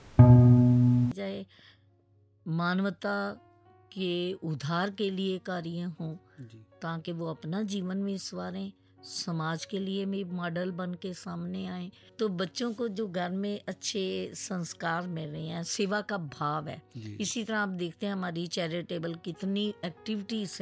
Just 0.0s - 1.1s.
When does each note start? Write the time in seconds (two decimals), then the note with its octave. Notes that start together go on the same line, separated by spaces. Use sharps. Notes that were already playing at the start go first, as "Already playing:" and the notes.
0.19 B2